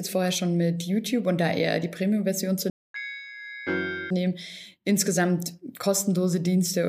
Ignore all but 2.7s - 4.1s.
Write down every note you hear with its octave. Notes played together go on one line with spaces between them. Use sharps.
G#6 C7 C#7
F#2 E3 F#3 F6 G6 C7